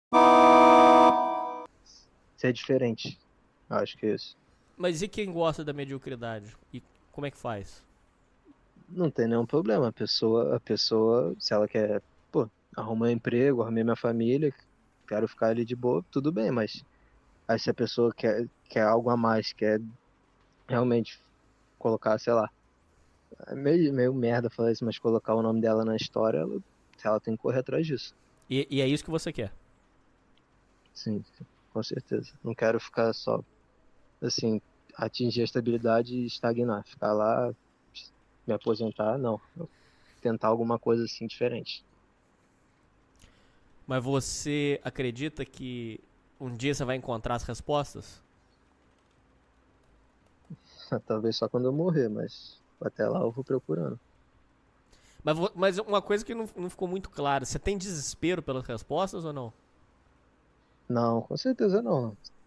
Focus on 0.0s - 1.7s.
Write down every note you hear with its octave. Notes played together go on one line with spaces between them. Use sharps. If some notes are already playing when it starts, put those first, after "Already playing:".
B3 D#4 E4 D6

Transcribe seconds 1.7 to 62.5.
Ser diferente. Eu Acho que é isso. Mas e quem gosta da mediocridade? E como é que faz? Não tem nenhum problema. A pessoa, a pessoa, se ela quer, pô, arrumar um emprego, arrumei minha família, quero ficar ali de boa, tudo bem, mas aí se a pessoa quer, quer algo a mais, quer realmente colocar, sei lá, é meio, meio merda falar isso, mas colocar o nome dela na história, ela, ela tem que correr atrás disso. E, e é isso que você quer? Sim, com certeza. Não quero ficar só, assim, atingir a estabilidade e estagnar. Ficar lá, me aposentar, não. Eu tentar alguma coisa assim diferente. Mas você acredita que um dia você vai encontrar as respostas? Talvez só quando eu morrer, mas até lá eu vou procurando. Mas, mas uma coisa que não, não ficou muito clara, você tem desespero pelas respostas ou não? Não, com certeza não.